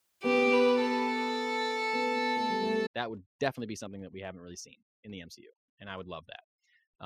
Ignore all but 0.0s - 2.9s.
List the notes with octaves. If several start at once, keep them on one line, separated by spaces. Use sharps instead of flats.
B3 G4
B4
A4
B3
A3
G3
A3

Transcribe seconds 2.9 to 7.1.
That would definitely be something that we haven't really seen in the MCU. And I would love that.